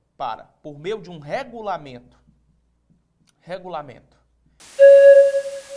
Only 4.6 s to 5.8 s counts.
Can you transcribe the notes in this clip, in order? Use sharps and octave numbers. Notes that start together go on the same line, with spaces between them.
C#5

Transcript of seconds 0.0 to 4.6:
para, por meio de um regulamento, regulamento